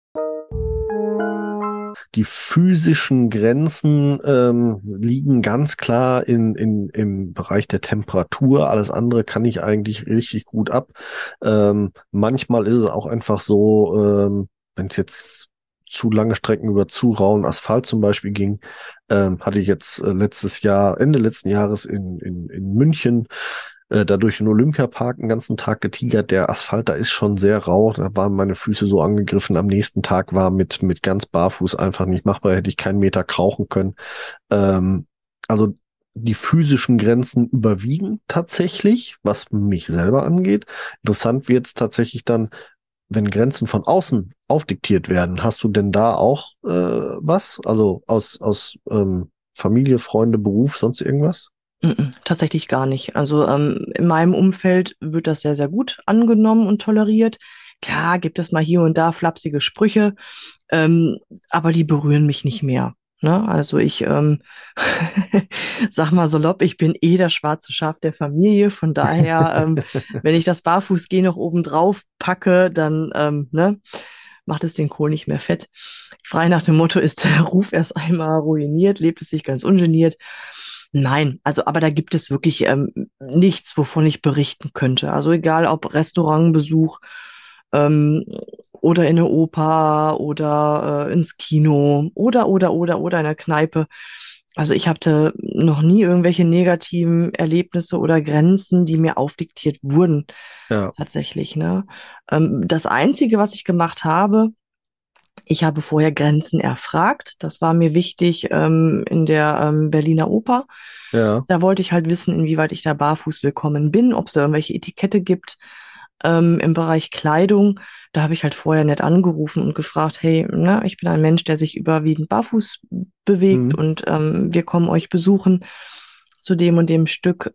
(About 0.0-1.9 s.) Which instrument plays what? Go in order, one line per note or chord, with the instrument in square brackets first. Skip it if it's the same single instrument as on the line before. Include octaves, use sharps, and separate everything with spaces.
[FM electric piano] D#4 A#4 D#5
[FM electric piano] A#1 D#2 [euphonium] A4
[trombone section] G#3 [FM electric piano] G#5
[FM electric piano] E4 F5 F#6
D#5 C6 E6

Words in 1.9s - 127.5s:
die physischen Grenzen ähm, liegen ganz klar in, in, im Bereich der Temperatur. Alles andere kann ich eigentlich richtig gut ab. Ähm, manchmal ist es auch einfach so, ähm, wenn es jetzt zu lange Strecken über zu rauen Asphalt zum Beispiel ging, ähm, hatte ich jetzt äh, letztes Jahr, Ende letzten Jahres in, in, in München äh, da durch den Olympiapark einen ganzen Tag getigert. Der Asphalt da ist schon sehr rau. Da waren meine Füße so angegriffen. Am nächsten Tag war mit, mit ganz barfuß einfach nicht machbar. Hätte ich keinen Meter krauchen können. Ähm, also die physischen Grenzen überwiegen tatsächlich, was mich selber angeht. Interessant wird es tatsächlich dann, wenn Grenzen von außen aufdiktiert werden. Hast du denn da auch äh, was? Also aus, aus ähm, Familie, Freunde, Beruf, sonst irgendwas? Tatsächlich gar nicht. Also ähm, in meinem Umfeld wird das sehr, sehr gut angenommen und toleriert. Klar gibt es mal hier und da flapsige Sprüche, ähm, aber die berühren mich nicht mehr. Ne? Also ich ähm, sag mal salopp, ich bin eh das schwarze Schaf der Familie. Von daher, ähm, wenn ich das Barfußgehen noch oben drauf packe, dann ähm, ne, macht es den Kohl nicht mehr fett. Frei nach dem Motto ist der Ruf erst einmal ruiniert, lebt es sich ganz ungeniert. Nein, also aber da gibt es wirklich ähm, nichts, wovon ich berichten könnte. Also egal ob Restaurantbesuch ähm, oder in eine Oper oder äh, ins Kino oder oder oder oder in der Kneipe. Also ich hatte noch nie irgendwelche negativen Erlebnisse oder Grenzen, die mir aufdiktiert wurden. Ja. Tatsächlich. Ne? Ähm, das Einzige, was ich gemacht habe, Ich habe vorher Grenzen erfragt. Das war mir wichtig ähm, in der ähm, Berliner Oper. Ja. Da wollte ich halt wissen, inwieweit ich da barfuß willkommen bin, ob es da irgendwelche Etikette gibt. Ähm, Im Bereich Kleidung, da habe ich halt vorher nett angerufen und gefragt, hey, na, ich bin ein Mensch, der sich überwiegend barfuß bewegt mhm. und ähm, wir kommen euch besuchen zu dem und dem Stück.